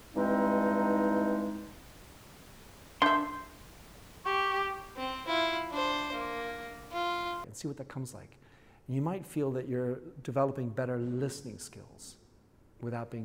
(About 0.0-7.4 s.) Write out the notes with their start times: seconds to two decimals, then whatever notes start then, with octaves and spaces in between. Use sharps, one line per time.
0.15 G2 E3 G#3 C4 D#4
3.02 D4 E5 C6 G6
4.25 G4 C#6
4.97 C4
5.27 E4 F4
5.71 D4 C5
6.12 A#3
6.92 F4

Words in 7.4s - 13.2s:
and see what that comes like. You might feel that you're developing better listening skills without being